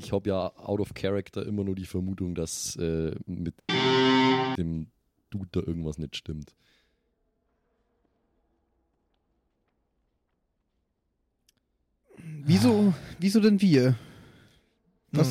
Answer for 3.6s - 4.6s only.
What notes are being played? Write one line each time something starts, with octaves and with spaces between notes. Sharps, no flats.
C3 G4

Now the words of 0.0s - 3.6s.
ich habe ja out of character immer nur die Vermutung, dass äh, mit